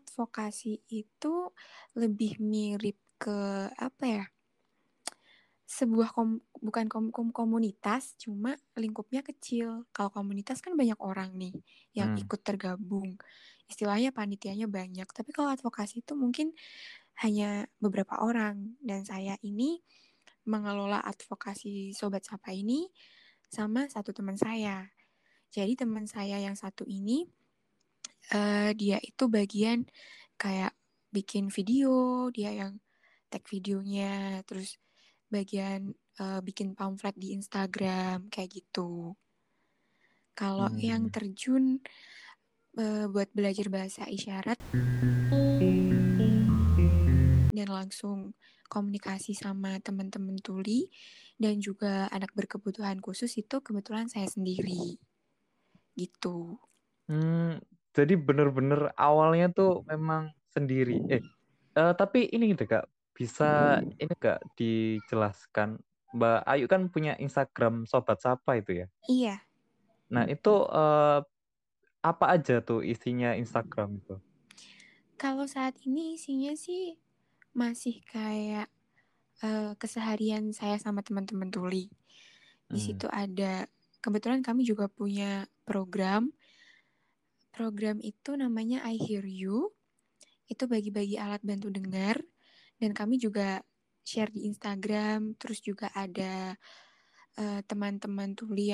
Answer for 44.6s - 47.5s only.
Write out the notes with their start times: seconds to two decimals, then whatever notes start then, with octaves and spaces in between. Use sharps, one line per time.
44.74 B2
45.02 B2
45.32 C#4
45.61 F#3
45.91 B2
46.19 A3
46.49 E2
46.78 F3
47.07 C3